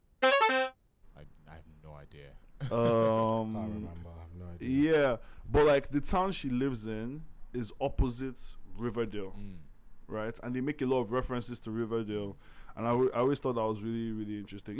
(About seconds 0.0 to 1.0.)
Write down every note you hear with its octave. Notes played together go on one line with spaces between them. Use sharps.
C4
C#5
A4
C4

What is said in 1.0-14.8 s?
I, I have no idea. I um remember. I have no idea. yeah but like the town she lives in is opposite riverdale Mm. right? And they make a lot of references to Riverdale, and I always thought that was really really interesting.